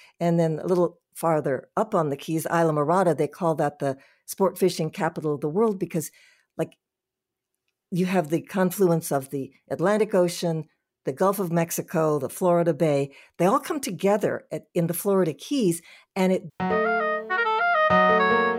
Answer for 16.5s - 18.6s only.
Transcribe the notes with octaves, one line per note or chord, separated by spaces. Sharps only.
F#3
A3 D#5
F5
D#5
F#4
A#4
A4
F5
D#5
F#3 D#5
A3
C#5
A#3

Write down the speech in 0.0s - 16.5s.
and then a little farther up on the Keys, Islamorada, they call that the sport fishing capital of the world because, like, you have the confluence of the Atlantic Ocean, the Gulf of Mexico, the Florida Bay. They all come together at, in the Florida Keys, and it